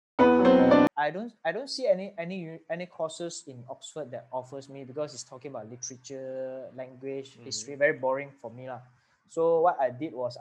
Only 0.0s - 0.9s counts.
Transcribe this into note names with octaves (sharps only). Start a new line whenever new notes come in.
E2 B3 B4
F#3
C4 C5
B2
D4 D5